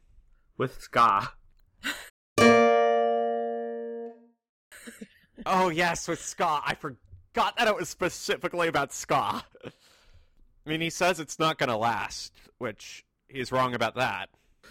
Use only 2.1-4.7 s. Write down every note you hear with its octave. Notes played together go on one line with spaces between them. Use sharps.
A#3 D5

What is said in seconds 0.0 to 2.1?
with Ska.